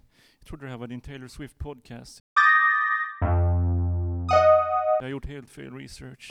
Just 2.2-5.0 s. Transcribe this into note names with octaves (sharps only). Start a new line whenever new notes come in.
D6 D#6 G6 A6 A#6
F2
D#5 F#5 D#6